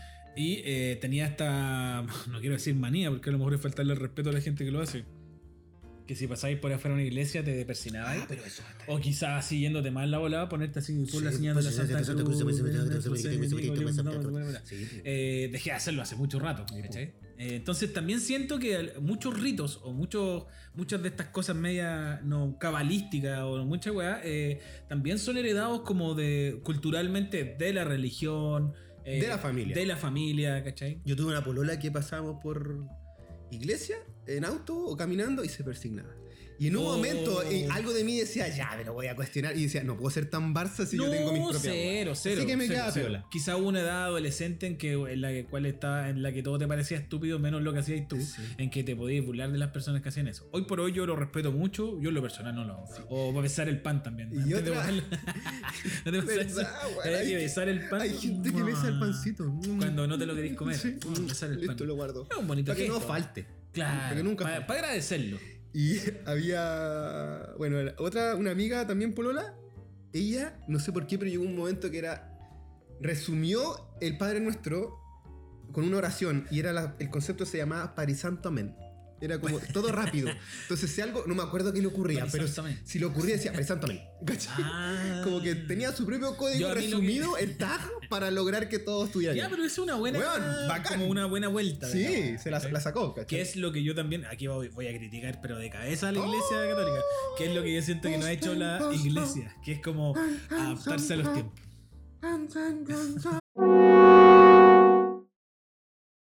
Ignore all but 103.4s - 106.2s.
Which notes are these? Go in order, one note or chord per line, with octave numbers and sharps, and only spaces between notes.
G3 A#3 B3 C#4 F#4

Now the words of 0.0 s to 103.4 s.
Y eh, tenía esta, no quiero decir manía, porque a lo mejor es faltarle el respeto a la gente que lo hace. Que si pasáis por afuera de una iglesia te persinabais. Ah, pero eso. O quizás siguiéndote mal la volada, ponerte así por la Sí, señal de la pues, Santa Cruz. Cruz, de- de- Santa eh, dejé de hacerlo hace mucho rato. ¿cachai? Eh, entonces también siento que muchos ritos o muchos, muchas de estas cosas media no cabalísticas o muchas weas eh, también son heredados como de culturalmente de la religión. eh, De la familia. De la familia, ¿cachai? Yo tuve una polola que pasábamos por iglesia en auto o caminando y se persignaba. Y en un Oh. momento eh, algo de mí decía, ya, me lo voy a cuestionar. Y decía, no puedo ser tan barça si yo tengo mis propias cero, weas". cero. Así que me cero. Quizá hubo una edad adolescente en que en la que cual estaba, en la que todo te parecía estúpido menos lo que hacías tú, Sí. en que te podías burlar de las personas que hacían eso. Hoy por hoy yo lo respeto mucho, yo en lo personal no lo hago. O para besar el pan también. Y otra- ¿No te? ¿Verdad, weón? Hay que besar el pan. Hay gente que besa el pancito. Mm. Cuando no te lo querés comer. Sí. Mm, besar el Listo, pan. lo guardo. Es un bonito Para que no falte. Claro. Para que nunca para agradecerlo. Y había, bueno, otra, una amiga también polola, ella, no sé por qué, pero llegó un momento que era, resumió el Padre Nuestro con una oración y era la- el concepto se llamaba Parisanto Amén. Era como todo rápido. Entonces, si algo, no me acuerdo qué le ocurría, pero si le ocurría decía, presántame. Ah. Como que tenía su propio código resumido, el tag, para lograr que todo estuviera Ya, pero es una buena. Bacán. Como una buena vuelta. Sí, se la, la sacó, ¿cachai? Que es lo que yo también, aquí voy, voy a criticar, pero de cabeza a la iglesia Oh. católica, que es lo que yo siento que no ha hecho la iglesia, que es como adaptarse a los tiempos.